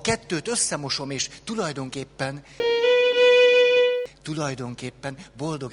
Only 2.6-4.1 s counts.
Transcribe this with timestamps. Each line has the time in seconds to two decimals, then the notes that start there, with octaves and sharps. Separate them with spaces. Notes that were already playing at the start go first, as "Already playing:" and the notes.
Already playing: A#4
2.83 B4
3.14 B4